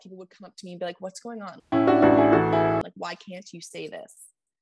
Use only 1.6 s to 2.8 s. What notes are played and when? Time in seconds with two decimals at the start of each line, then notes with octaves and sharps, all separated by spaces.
1.72 A2 C#4 E4
1.87 D4 F#4
2.02 A1 D4 F#4
2.17 E4 G#4
2.32 E3 F#4 A4
2.52 E4 G#4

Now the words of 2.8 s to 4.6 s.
Like, why can't you say this?